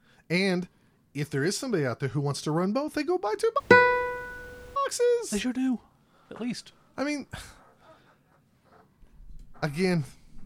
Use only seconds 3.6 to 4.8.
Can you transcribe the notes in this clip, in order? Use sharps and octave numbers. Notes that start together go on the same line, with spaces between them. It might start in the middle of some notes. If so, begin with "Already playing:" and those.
B4